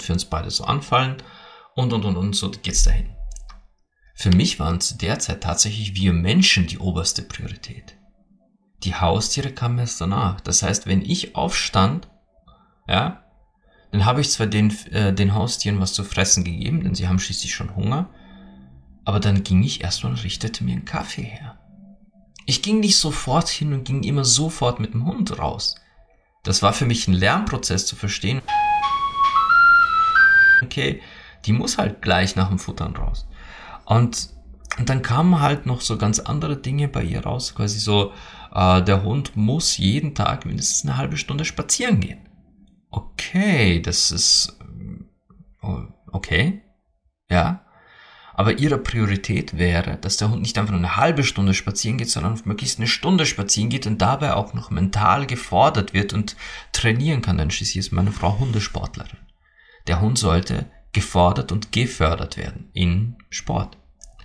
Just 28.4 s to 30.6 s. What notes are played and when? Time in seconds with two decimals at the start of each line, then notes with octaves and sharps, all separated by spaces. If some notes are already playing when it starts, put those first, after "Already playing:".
28.48 G#5
28.82 C#6
29.24 C#6
29.36 E6
29.50 F6
29.83 E6
30.16 G6